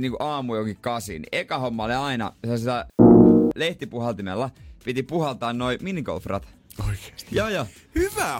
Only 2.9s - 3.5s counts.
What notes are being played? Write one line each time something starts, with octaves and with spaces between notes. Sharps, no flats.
B1 A#2 A#3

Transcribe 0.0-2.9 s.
niinku aamu jonkin kasiin, niin eka homma oli aina sellaisella